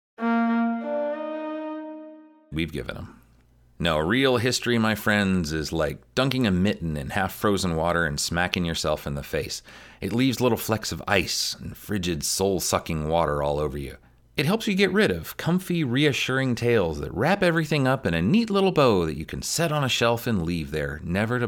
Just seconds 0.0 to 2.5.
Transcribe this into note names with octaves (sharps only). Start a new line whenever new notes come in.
A#3
D4
D#4